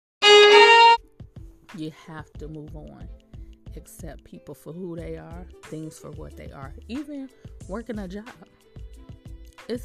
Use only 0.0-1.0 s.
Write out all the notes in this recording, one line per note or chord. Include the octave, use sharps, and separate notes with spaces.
G#4
A#4